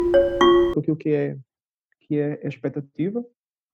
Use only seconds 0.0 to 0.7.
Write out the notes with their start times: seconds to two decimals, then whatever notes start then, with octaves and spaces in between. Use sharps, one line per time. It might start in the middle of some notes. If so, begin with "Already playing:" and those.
Already playing: F4
0.14 C#5
0.41 F4 C#6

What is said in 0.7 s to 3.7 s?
com aquilo que é que é a expectativa.